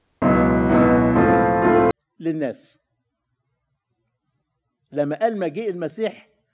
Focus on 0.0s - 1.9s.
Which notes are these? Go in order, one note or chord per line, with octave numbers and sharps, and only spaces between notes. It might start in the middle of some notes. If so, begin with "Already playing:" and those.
C#2 B2 F#3 B3 E4
C#2 B2 F#3 B3 E4
A2 F3 A3 C4 F4
A2 F3 A3 C4 F4